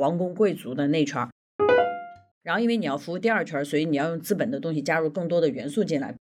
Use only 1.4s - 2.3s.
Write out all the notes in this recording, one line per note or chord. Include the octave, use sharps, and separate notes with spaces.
G#4
B4
F5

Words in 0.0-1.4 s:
王公贵族的那圈儿。